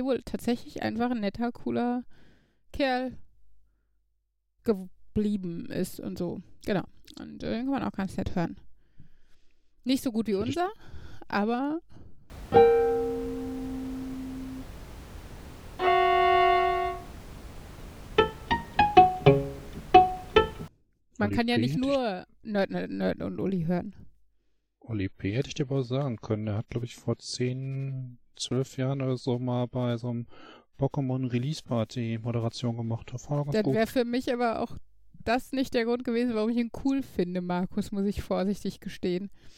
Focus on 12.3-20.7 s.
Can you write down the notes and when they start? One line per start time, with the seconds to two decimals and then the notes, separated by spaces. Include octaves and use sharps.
12.52 C4 A#4 G5
15.79 F#4 F5
18.19 A4
18.51 A#5
18.79 G#5
18.97 F#4
19.27 C#3
19.95 F#4
20.36 A4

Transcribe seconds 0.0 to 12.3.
wohl tatsächlich einfach ein netter, cooler Kerl geblieben ist und so. Genau. Und äh, den kann man auch ganz nett hören. Nicht so gut wie unser, aber